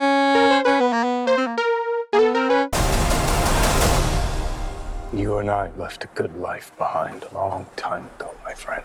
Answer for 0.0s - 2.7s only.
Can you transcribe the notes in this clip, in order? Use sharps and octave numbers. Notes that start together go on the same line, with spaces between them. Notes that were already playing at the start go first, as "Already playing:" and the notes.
Already playing: C#4
A#4
C5
C#4 B4
B3
A#3
B3
A#3 C5
C4
A#3
A#4
A#3 G#4
B3 A4
C4 A#4
C#4 B4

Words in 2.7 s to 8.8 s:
You and I left a good life behind a long time ago, my friend.